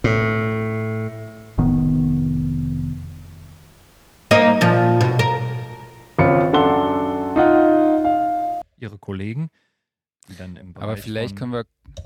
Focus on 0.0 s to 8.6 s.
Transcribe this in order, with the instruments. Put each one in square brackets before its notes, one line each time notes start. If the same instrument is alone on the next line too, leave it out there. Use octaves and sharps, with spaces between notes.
[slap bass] A2
[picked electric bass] F1 A2 D#3 B3
[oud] A#3 D#4 D#5
A#2 F3
B2
A#4
[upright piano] G#1 C#2 F4 C#5 B5 C#7
F#2 D4 A4 F#5 C6 G7
D#4 F4 F#5
F5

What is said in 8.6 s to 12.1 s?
ihre Kollegen, die dann im Bereich Aber vielleicht von, können wir.